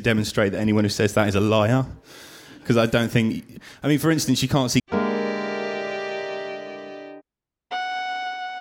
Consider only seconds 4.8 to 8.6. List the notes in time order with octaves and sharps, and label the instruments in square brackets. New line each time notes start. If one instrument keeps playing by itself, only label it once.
[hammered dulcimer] D3 E4 A#4 [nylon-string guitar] G#3 A#3 [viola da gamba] G4 D5 D#5
[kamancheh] F#5